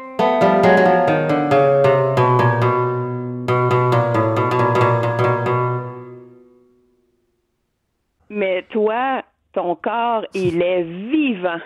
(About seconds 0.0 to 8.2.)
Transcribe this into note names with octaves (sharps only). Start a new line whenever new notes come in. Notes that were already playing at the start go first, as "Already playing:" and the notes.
Already playing: C4
A3 B3
F3 G3
F#3 G#3
F#3
F3
D#3
D3
C#3
C3
B2
A#2
B2
B2
B2
A#2
A2
B2
B2
A#2
B2
A#2
A#2
B2
A#2
B2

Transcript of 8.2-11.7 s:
Mais toi, ton corps, il est vivant.